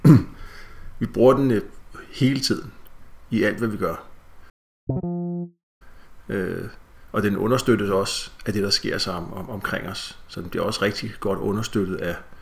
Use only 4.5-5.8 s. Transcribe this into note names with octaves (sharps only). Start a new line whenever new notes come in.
C3
F#3
F3